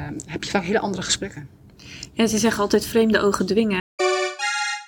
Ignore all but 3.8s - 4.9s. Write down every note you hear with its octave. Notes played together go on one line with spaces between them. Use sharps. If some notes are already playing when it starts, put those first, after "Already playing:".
F#4 D5 D7
G#5 F6 A#6 C7